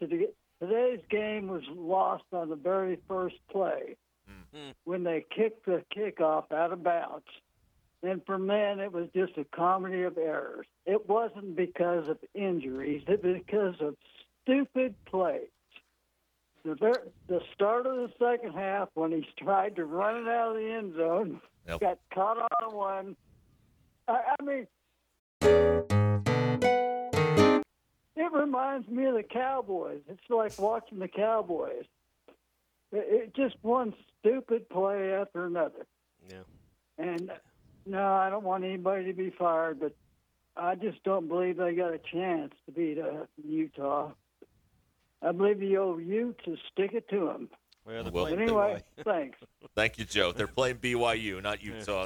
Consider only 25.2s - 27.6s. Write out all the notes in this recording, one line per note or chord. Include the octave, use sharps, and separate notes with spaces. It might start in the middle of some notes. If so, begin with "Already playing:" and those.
E2 C#4 G#4 D5
G#2
B2 D3
B4 F#5
D3 D#3
C4 D4 D#4 G#4